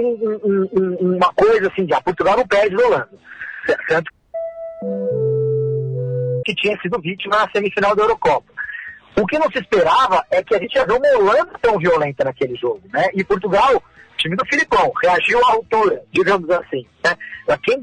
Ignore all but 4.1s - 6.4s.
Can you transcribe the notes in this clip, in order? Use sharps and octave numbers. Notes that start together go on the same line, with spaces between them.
E5
G3 B4
C3 A4
B4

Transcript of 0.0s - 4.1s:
um, um, um, uma coisa assim, de ah, Portugal não perde da Holanda tanto